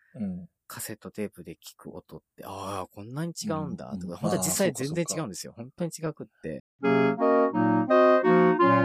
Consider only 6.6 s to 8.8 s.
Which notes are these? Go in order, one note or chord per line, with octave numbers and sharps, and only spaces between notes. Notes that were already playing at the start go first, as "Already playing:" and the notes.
C3 F#3 A#3 C#4 G#4
A#3 C#4 F#4 A#4 D#5
A#2 F#3 A#3 D#4
C4 F#4 C5 D#5
F3 A#3 D#4 F#4
A#2 F#3 C#4 F4